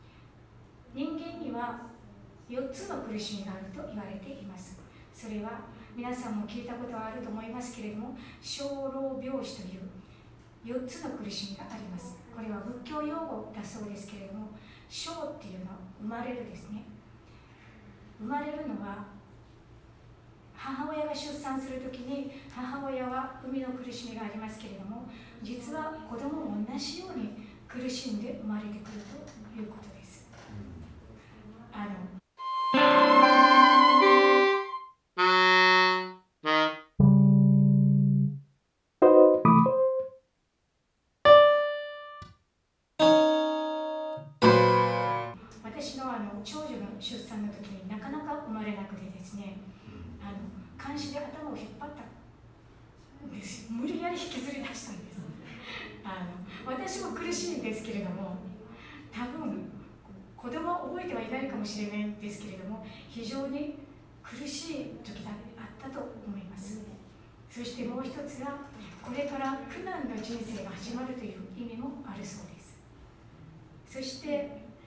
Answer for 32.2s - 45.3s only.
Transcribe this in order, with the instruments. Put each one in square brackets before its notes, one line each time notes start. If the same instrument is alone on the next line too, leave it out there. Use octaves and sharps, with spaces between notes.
[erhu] C6
[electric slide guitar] C4 D4
[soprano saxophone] G5
G4
[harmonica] F#3
D#3
[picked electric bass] C#3 G3
[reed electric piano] D#4 F#4 B4 C5 D#5
C3 E3 A3 B5 D6 D#6
C5
[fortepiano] D5
[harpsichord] C#4 D#4
[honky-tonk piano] A#2 F#3 B5 [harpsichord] B4 C5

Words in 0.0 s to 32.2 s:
人間には 4つの苦しみがあると言われています。それは皆さんも聞いたことはあると思いますけれども小老病死という 4つの苦しみがあります。これは仏教用語だそうですけれども小っていうのは生まれるですね。生まれるのは母親が出産するときに母親は産みの苦しみがありますけれども実は子供も同じように苦しんで生まれてくるということです。あの